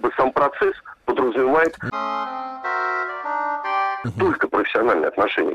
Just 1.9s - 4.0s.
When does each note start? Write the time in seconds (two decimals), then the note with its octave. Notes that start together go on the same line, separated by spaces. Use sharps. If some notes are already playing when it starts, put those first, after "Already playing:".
1.92 A3 C#4 C6 D#6
2.25 C4
2.64 F#4 A#4 C5 E5
3.08 D5
3.24 D4 D#4
3.64 G4 D5 G5 C6